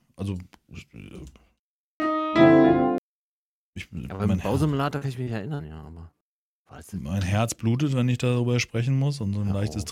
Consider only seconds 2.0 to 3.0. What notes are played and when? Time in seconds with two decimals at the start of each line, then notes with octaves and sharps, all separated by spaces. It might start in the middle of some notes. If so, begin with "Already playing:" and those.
Already playing: D#4
2.36 D3 G3 C4 E4
2.64 F4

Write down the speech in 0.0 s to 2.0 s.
Also, äh,